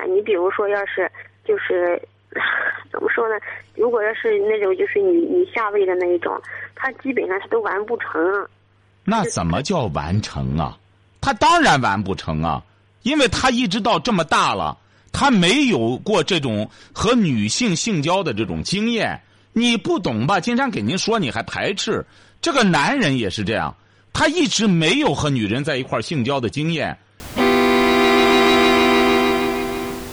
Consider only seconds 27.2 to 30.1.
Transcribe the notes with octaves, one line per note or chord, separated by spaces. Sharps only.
B3 E4 F4 G4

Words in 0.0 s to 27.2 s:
你比如说，要是就是。怎么说呢？如果要是那种就是你你下位的那一种，他基本上他都完不成。那怎么叫完成啊？他当然完不成啊，因为他一直到这么大了，他没有过这种和女性性交的这种经验。你不懂吧？经常给您说，你还排斥这个男人也是这样，他一直没有和女人在一块儿性交的经验，